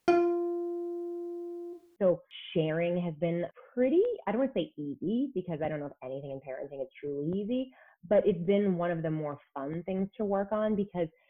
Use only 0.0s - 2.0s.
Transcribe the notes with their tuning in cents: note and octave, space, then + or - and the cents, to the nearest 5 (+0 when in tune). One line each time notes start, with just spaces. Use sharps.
F4 -15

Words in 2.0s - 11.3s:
So sharing has been pretty, I don't want to say easy because I don't know if anything in parenting is truly easy, but it's been one of the more fun things to work on because